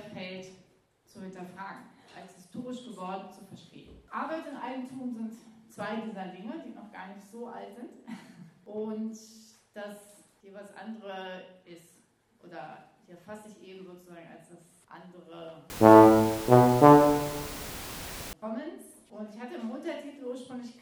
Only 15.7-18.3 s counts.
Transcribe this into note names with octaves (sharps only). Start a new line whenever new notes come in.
A2
B2
D3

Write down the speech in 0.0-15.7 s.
fällt zu hinterfragen, als historisch geworden zu verstehen. Arbeit und Eigentum sind zwei dieser Dinge, die noch gar nicht so alt sind. Und das jeweils andere ist, oder hier fasse ich eben sozusagen als das andere